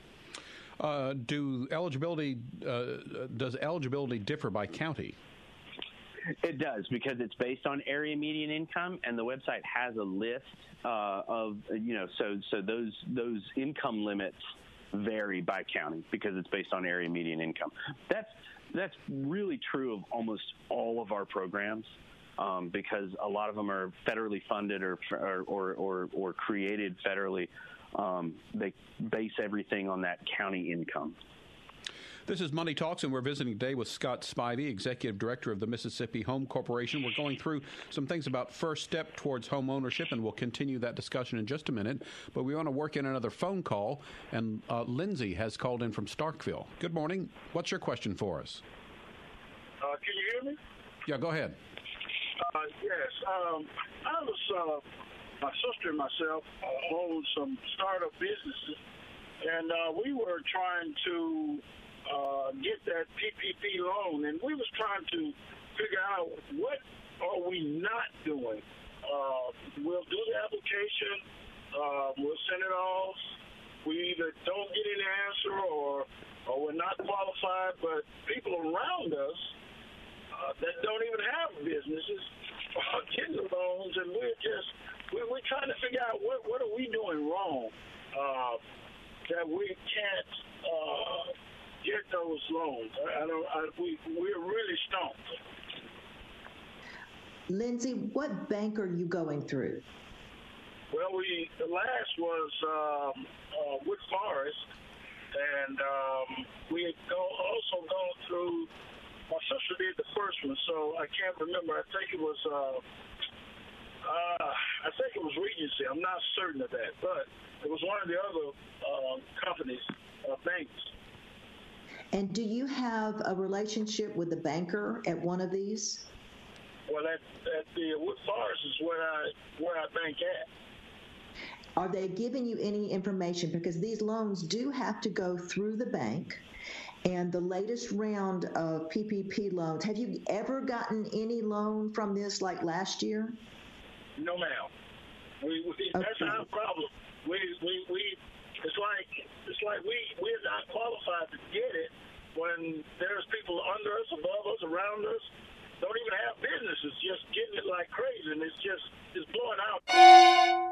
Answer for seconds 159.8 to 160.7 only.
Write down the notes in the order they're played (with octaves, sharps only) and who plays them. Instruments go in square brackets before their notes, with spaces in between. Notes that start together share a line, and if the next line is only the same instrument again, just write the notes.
[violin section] F4 F#5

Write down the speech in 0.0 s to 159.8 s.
Uh, do eligibility uh, does eligibility differ by county? It does because it's based on area median income, and the website has a list uh, of you know so so those those income limits vary by county because it's based on area median income. That's that's really true of almost all of our programs. Um, because a lot of them are federally funded or or or, or created federally, um, they base everything on that county income. This is Money Talks, and we're visiting today with Scott Spivey, Executive Director of the Mississippi Home Corporation. We're going through some things about first step towards home ownership, and we'll continue that discussion in just a minute. But we want to work in another phone call, and uh, Lindsay has called in from Starkville. Good morning. What's your question for us? Uh, can you hear me? Yeah, go ahead. Uh, yes. Um, I was, uh, my sister and myself own some startup businesses, and uh, we were trying to uh, get that PPP loan, and we was trying to figure out what are we not doing. Uh, we'll do the application, uh, we'll send it off. We either don't get any answer or or we're not qualified, but people around us uh, that don't even have businesses are getting loans, and we're just we're, we're trying to figure out what what are we doing wrong uh, that we can't. Uh, get those loans. I, I don't. I, we we're really stumped. Lindsay, what bank are you going through? Well, we the last was um, uh, Wood Forest, and um, we had go, also gone through. My sister did the first one, so I can't remember. I think it was. Uh, uh, I think it was Regency. I'm not certain of that, but it was one of the other uh, companies, uh, banks and do you have a relationship with the banker at one of these? Well, at, at the Forest is where I where I bank at. Are they giving you any information? Because these loans do have to go through the bank. And the latest round of PPP loans, have you ever gotten any loan from this like last year? No, ma'am. We, we, okay. That's our problem. We, we, we, it's like it's like we we're not qualified to get it when there's people under us, above us, around us, don't even have businesses, just getting it like crazy, and it's just it's blowing our